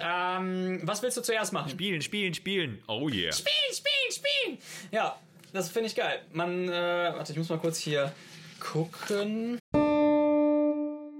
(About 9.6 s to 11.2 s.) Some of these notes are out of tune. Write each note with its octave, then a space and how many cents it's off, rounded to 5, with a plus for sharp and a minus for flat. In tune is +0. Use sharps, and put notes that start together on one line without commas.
D4 +20